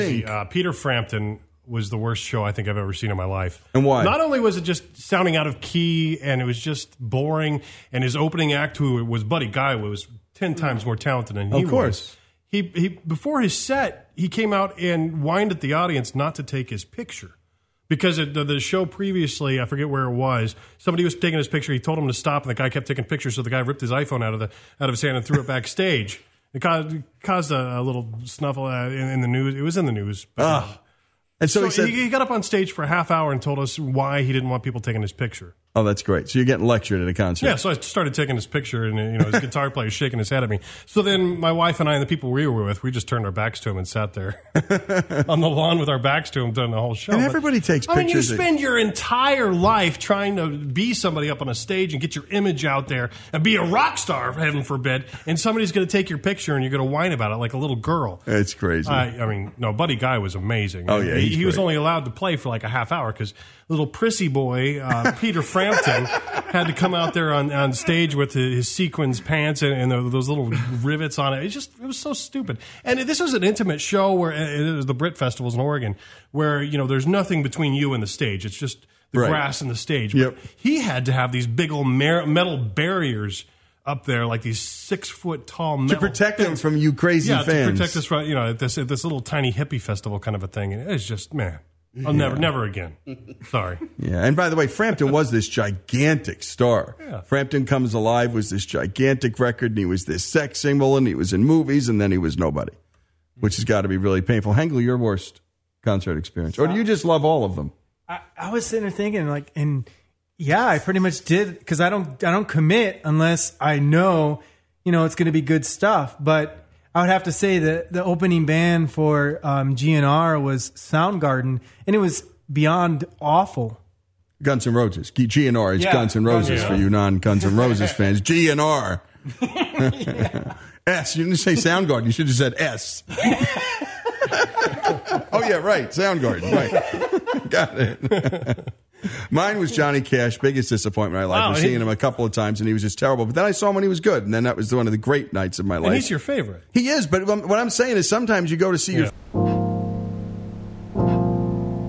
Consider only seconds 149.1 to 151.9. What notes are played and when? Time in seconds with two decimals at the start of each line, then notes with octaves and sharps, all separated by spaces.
149.34 G#2 F3 A#3 F4
150.95 C2 A#2 F3